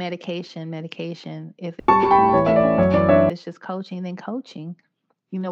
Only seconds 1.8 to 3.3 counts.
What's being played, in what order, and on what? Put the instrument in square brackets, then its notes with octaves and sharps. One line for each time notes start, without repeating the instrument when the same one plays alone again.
[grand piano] G3 A5 C#6
G3
G5 B5
A2
E3 C#5
A3 E5
D5
C#4
F#2 C#5
E3 D5
D4 C#5 E5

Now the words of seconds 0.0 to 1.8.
medication, medication. If